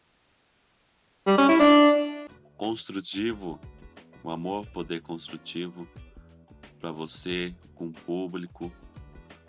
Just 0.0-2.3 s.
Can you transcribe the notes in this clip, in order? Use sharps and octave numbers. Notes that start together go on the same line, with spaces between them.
G3
C#4
E4
D4